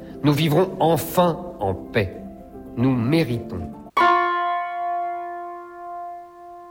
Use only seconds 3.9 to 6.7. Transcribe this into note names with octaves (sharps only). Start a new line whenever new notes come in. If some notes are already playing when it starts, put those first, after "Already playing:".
F4 B5 C#6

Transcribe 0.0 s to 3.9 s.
Nous vivrons enfin en paix. Nous méritons